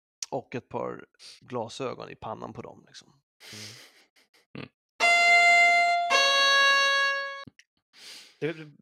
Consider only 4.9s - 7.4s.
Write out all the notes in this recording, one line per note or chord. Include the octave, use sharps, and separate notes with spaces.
F5
C#5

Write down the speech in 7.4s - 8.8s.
det-